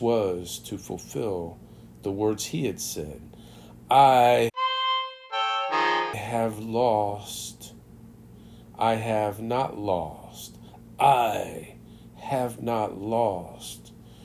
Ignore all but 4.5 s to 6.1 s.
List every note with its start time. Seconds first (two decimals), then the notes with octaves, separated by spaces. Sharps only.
4.57 C5 C6
5.32 A4 C#5 G5
5.71 D#3 F3 G#4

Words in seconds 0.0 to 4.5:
was to fulfill the words he had said I